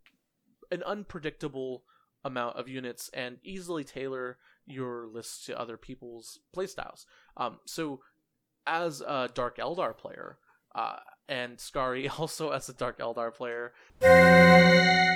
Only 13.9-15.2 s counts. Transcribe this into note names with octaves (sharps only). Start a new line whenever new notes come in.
F2 F#3 C5 F#5 A#6 C7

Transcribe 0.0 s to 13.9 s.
an unpredictable amount of units and easily tailor your list to other people's playstyles. Um, so as a Dark Eldar player, uh, and Scary also as a Dark Eldar player,